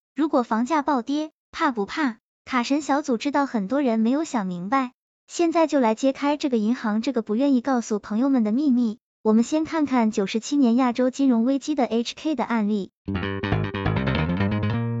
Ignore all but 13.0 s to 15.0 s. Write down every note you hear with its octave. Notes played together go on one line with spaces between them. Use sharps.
G2
F2
G2
G2
G#1 G#2
G2
G2
G#1 G#2
C2 C3
C2 C3
D#2 D#3
F2 F3
G2 G3
G#2 G#3
G#2 G#3
A#2 A#3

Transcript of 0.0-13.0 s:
如果房价暴跌，怕不怕？卡神小组知道很多人没有想明白，现在就来揭开这个银行这个不愿意告诉朋友们的秘密。我们先看看九十七年亚洲金融危机的 HK 的案例。